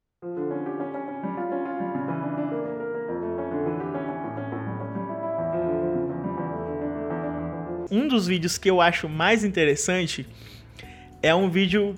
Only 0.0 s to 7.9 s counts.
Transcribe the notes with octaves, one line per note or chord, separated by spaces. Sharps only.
F3
D3
C#4
G4
C#4
C#4
C#4
G3
F4
C#4
F4
G3
C#3
E3
D4
D4
A#3
A#3
A#4
A#3
F2
A3
C#4
D3
E3
G4
C#4
C#4
A2
C#4
A2
G3
C#4
G3
E4
E4
E2
F3
D3
F3
C#3
E2
G3
E2
A3
D3
D4
A3
E2
D4
E2
E2
F3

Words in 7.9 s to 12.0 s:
Um dos vídeos que eu acho mais interessante é um vídeo